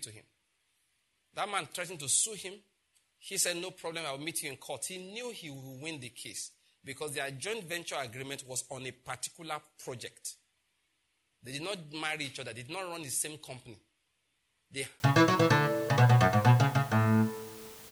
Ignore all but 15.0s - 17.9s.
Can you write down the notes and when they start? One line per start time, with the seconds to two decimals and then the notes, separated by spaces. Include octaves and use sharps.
15.04 C#3
15.16 E3
15.28 F#3
15.39 E3
15.50 D3
15.90 C#3
15.98 B2
16.09 B2
16.21 F#2
16.33 G#2
16.45 B2
16.60 C#3
16.75 C#3
16.91 A2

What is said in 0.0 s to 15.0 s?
to him. That man threatened to sue him. He said, No problem, I'll meet you in court. He knew he would win the case because their joint venture agreement was on a particular project. They did not marry each other, they did not run the same company. They